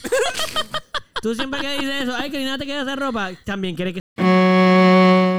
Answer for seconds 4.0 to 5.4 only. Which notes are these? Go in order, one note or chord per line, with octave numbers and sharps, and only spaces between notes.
F#3